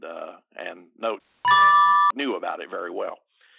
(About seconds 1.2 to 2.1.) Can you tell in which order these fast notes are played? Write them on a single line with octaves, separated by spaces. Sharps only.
B5 A6 D6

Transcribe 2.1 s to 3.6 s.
knew about it very well.